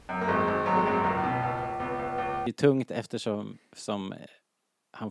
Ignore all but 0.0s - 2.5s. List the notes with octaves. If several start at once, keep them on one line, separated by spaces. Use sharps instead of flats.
F#2
A#3
G#1 G#3
G#1
G#1 F#3
G#3
F#2 F#3
C#2 A#3
B2
C#2
C#2
C#2 B3
C#2
C#2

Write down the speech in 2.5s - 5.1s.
ju tungt eftersom som eh, han